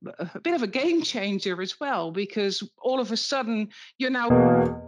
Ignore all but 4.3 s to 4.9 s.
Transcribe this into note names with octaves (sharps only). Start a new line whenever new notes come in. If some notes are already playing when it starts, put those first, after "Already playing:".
Already playing: E2 B2 A#3